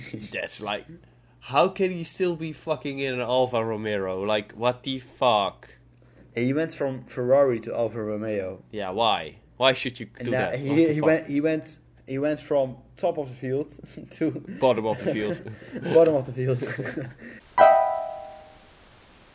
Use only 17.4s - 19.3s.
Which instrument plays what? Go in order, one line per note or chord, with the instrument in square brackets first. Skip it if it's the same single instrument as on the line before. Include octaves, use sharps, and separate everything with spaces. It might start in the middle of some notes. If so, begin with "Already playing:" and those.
[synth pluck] D#5 E5 F#5 G5 B5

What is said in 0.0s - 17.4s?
That's like, how can he still be fucking in an Alfa Romeo? Like, what the fuck? And he went from Ferrari to Alfa Romeo, Yeah, why? Why should you and do that, he he went he went he went from top of the field to bottom of the field. bottom of the field.